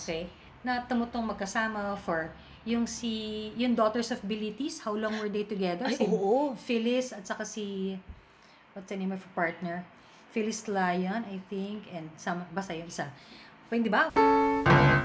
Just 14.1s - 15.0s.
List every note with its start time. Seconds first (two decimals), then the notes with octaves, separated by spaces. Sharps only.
14.16 C#4 A4
14.66 G1 C#2